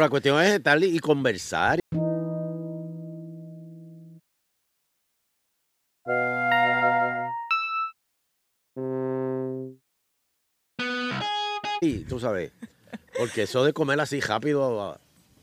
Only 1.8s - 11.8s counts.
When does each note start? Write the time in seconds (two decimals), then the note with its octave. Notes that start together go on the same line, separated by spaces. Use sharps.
1.92 E3 D#4
6.08 B2 F5
6.52 A#5
7.51 E6
8.77 C3
10.79 B3
11.10 C2
11.21 G#4
11.65 G#4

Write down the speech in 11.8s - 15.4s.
y, tú sabes, porque eso de comer así rápido... ah,